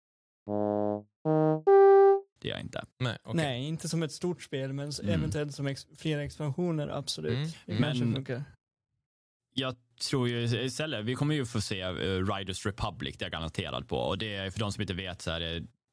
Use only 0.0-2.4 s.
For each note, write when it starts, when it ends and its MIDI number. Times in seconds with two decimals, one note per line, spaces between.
0.48 0.95 44
1.26 1.53 51
1.67 2.13 67